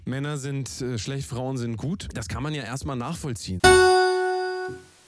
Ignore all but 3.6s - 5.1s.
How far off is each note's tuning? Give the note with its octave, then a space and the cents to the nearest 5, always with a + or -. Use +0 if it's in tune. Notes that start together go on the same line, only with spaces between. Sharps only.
F#4 +0 F#5 -5 A5 +0